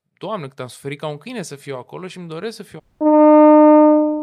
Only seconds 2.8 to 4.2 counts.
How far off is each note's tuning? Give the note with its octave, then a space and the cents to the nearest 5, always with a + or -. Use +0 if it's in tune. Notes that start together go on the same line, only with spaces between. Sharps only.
D#4 -45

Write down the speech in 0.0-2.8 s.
doamne, cât am suferit ca un câine să fiu acolo și îmi doresc să fiu